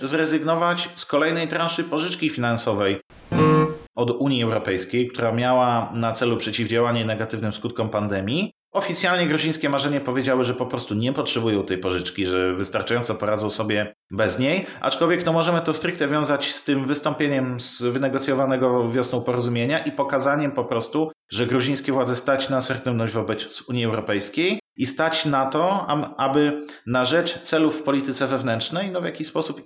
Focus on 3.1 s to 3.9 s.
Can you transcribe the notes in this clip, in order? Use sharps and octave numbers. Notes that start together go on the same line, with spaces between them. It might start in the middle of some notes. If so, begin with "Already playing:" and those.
D#3 F3 C4